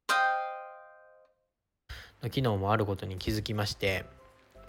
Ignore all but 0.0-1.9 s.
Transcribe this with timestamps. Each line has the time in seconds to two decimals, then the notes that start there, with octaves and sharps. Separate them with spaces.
0.09 C5 D#5 F5 G5